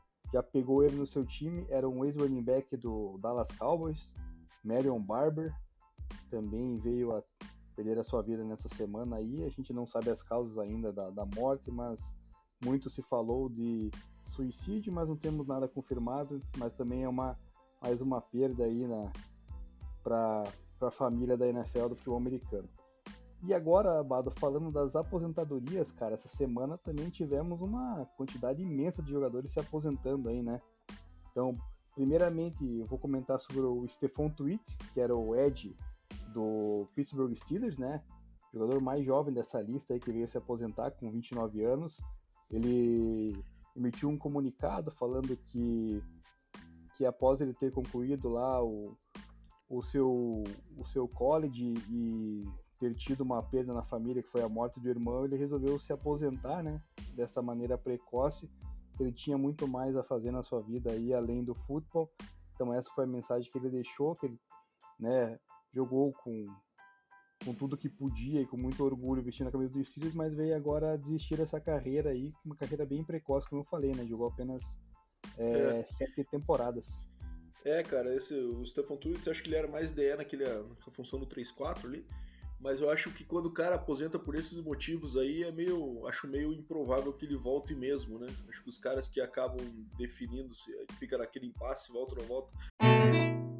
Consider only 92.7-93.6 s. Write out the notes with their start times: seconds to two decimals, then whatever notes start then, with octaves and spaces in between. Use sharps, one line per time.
92.81 B2 A3 A4
93.11 E4